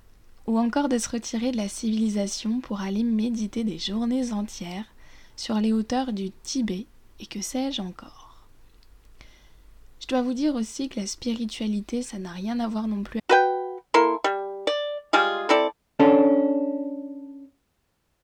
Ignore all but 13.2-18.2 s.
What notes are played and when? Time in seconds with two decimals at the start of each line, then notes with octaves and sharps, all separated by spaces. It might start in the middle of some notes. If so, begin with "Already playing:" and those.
13.29 F#4 B4 G5
13.94 A#3 E4 A4 C6
14.24 G3
14.67 D5
15.13 G3 G#3 F4 G#4
15.49 C4 E4 A4 D5
15.99 C#4 D4 A4